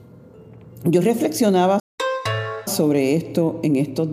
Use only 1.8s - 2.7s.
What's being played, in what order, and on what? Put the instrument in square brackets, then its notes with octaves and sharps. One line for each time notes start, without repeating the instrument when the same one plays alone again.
[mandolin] C5
[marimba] A2 [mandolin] A3 C#4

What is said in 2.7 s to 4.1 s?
sobre esto en estos